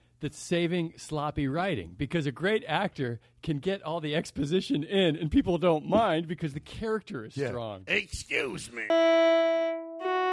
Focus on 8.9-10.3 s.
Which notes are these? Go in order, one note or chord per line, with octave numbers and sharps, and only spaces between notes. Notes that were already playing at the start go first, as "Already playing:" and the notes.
Already playing: E4
F#4